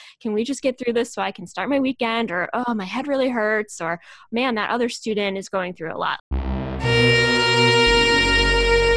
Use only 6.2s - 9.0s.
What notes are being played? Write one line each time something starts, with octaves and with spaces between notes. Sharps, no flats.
C2
B2 A#4
F#1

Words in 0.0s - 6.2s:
Can we just get through this so i can start my weekend? or oh my head really hurts or man that other student is going through a lot.